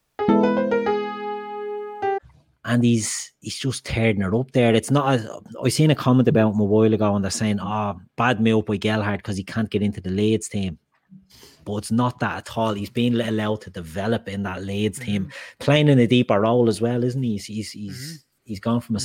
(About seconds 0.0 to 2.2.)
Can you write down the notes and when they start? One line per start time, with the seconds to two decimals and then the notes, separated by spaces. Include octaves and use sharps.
0.19 G#4
0.28 G#3 B3 E4 A4
0.43 B4
0.57 C5
0.71 A#4
0.86 G#4
2.02 G4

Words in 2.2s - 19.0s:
and he's he's just tearing it up there. It's not. As, I seen a comment about him a while ago, and they're saying, "Oh, bad move by Gelhardt because he can't get into the Leeds team." But it's not that at all. He's being allowed to develop in that Leeds team, mm-hmm. playing in a deeper role as well, isn't he? He's he's he's, mm-hmm. he's gone from a mm-hmm.